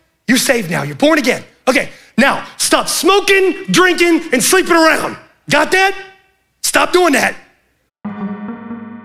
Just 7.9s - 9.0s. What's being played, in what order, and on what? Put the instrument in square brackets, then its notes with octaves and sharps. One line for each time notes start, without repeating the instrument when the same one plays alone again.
[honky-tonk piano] G#2 [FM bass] G#3
[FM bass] G3
G#3
A#3
A#3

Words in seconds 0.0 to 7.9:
you're saved now, you're born again. Okay, now stop smoking, drinking, and sleeping around. Got that? Stop doing that.